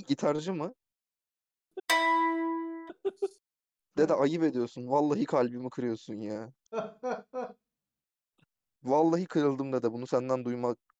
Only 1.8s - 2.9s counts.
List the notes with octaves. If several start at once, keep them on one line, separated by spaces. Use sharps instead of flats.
E4